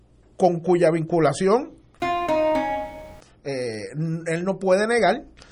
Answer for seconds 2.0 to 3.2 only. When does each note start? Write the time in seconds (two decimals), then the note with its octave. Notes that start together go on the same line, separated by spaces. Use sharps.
2.02 F4
2.28 D#4
2.55 C#4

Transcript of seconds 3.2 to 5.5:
eh, él no puede negar.